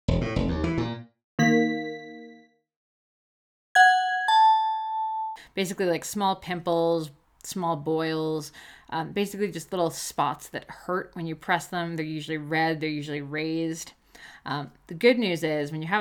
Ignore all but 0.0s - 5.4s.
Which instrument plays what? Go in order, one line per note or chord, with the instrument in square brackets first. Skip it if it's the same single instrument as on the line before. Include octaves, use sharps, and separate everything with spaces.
[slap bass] E1
A2
F1
D#2
E3
A#2
[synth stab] D#3 A#3 B6
[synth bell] F#5 G#6
A5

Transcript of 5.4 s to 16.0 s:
basically like small pimples, small boils, um, basically just little spots that hurt when you press them. They're usually red, they're usually raised. Um, the good news is when you have